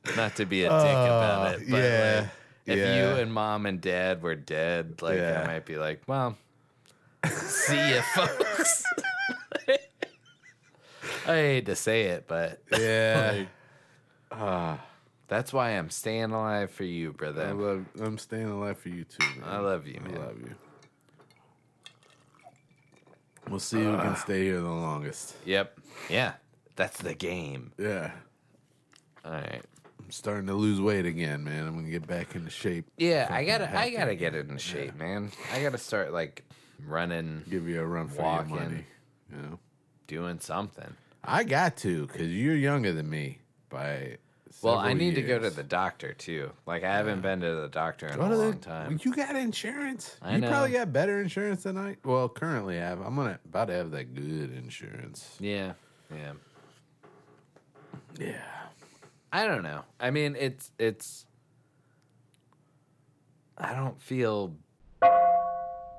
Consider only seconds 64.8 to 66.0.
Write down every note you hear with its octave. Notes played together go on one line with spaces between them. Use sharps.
C5 F5 C#6